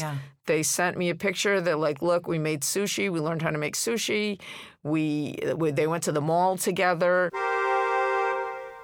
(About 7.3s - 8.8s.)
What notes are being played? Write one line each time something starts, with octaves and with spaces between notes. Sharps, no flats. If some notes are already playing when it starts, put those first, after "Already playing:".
G4 A#4 C5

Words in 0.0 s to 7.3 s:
Yeah. They sent me a picture. They're like, "Look, we made sushi. We learned how to make sushi. We, we they went to the mall together.